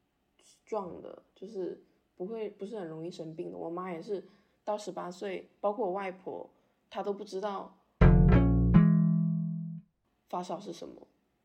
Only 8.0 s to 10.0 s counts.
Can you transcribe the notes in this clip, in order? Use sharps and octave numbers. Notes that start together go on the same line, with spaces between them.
F1 D3
A#1 D3 C#4
E3 G#3